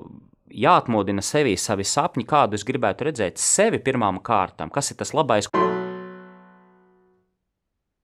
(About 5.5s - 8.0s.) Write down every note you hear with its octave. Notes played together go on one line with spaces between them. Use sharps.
B2 F#3 A3 C6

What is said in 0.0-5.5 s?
jāatmodina sevī savi sapņi, kādu es gribētu redzēt sevi pirmām kārtām, kas ir tas labais,